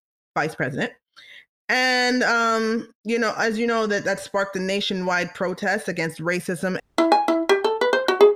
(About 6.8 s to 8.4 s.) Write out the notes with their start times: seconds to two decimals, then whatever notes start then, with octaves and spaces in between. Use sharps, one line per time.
6.98 E4
7.12 G#5
7.28 E4
7.49 G4
7.64 A4
7.81 B4
7.93 C5
8.08 F#4
8.21 G#4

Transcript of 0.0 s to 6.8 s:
Vice President. And um, you know, as you know, that that sparked a nationwide protest against racism